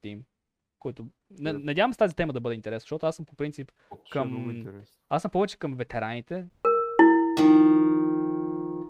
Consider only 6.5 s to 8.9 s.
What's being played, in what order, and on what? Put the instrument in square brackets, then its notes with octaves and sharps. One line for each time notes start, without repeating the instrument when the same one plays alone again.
[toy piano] A#4
E4
[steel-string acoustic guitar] D#3 F3